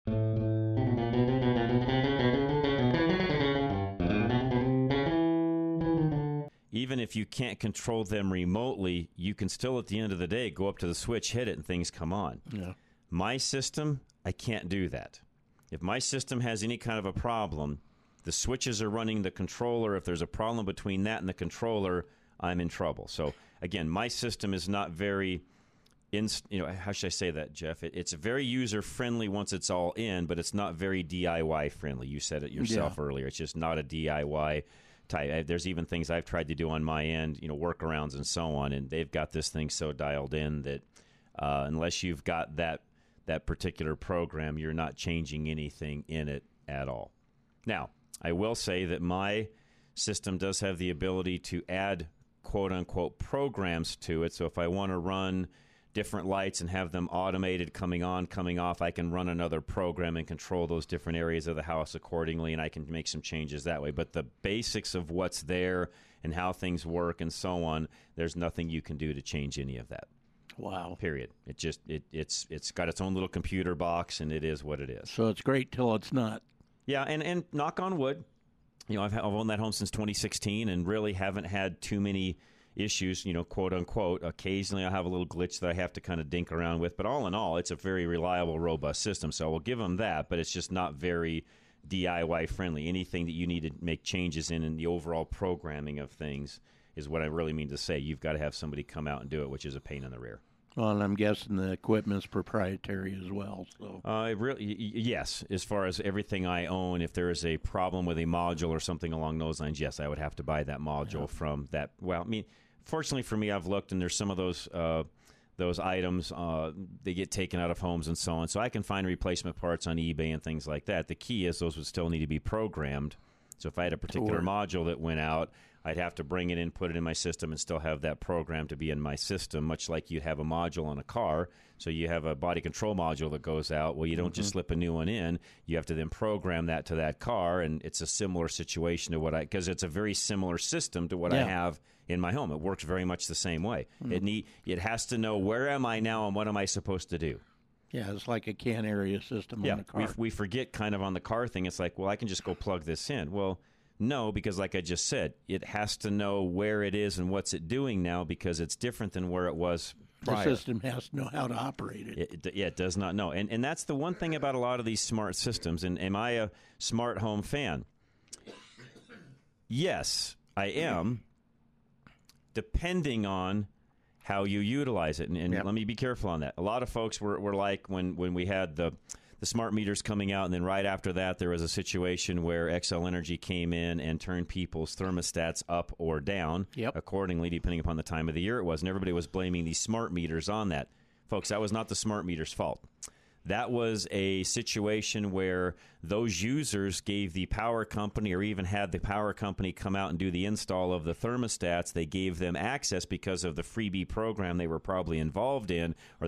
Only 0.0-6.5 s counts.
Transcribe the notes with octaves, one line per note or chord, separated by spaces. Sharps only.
A2
A2
C3
B2
A#2
B2
C3
B2
A#2
B2
B2
C3
C#3
B2
C#3
D3
C#3
B2
E3
F#3
F#3
D3
C#3
C#3
G2
F2
G#2
A#2
B2
C3
B2
C3
C#3
E3
E3
D#3
D3